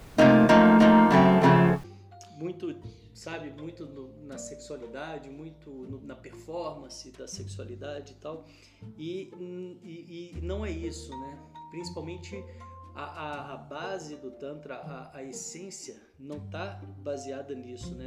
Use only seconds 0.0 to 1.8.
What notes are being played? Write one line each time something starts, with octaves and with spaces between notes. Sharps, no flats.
C3 F3 A3 A#3 D#4
F#2 F3 A3 A#3 D#4
F#2 F3 A#3 D#4
F#2 C#3 F#3 A3 C4
F#2 C#3 F3 A3 C4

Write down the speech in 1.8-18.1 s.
muito, sabe, muito no, na sexualidade, muito no, na performance da sexualidade e tal. E, e, e não é isso, né? Principalmente a, a, base do Tantra, a, a essência, não está baseada nisso, né?